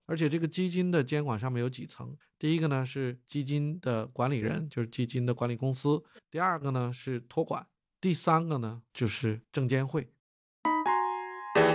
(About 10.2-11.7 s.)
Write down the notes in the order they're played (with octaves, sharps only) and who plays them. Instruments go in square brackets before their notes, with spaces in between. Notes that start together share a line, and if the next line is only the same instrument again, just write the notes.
[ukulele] D#4 [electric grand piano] B5
[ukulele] F#4 [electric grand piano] G#5 A#5 C6
[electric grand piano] D#2 E3 [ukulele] G4 G#4 D5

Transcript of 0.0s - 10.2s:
而且这个基金的监管上面有几层，第一个呢是基金的管理人，就是基金的管理公司；第二个呢是托管；第三个呢就是证监会。